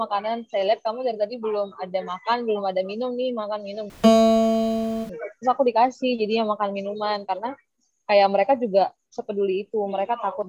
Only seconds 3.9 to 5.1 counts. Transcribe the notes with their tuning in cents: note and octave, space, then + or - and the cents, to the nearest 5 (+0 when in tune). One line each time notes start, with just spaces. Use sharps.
A3 +30